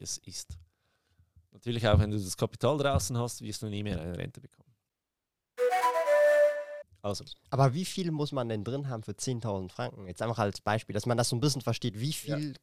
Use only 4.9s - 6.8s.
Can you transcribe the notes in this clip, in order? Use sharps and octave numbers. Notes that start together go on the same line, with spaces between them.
B4
F#5
B5
E5
D5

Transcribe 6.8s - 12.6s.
Also. Aber wie viel muss man denn drin haben für 10.000 Franken? Jetzt einfach als Beispiel, dass man das so ein bisschen versteht. Wie viel ja.